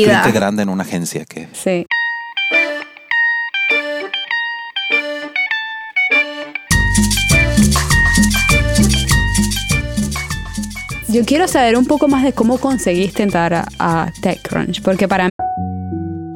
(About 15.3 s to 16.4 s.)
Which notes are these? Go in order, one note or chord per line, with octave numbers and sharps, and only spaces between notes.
F#5
F#2
E3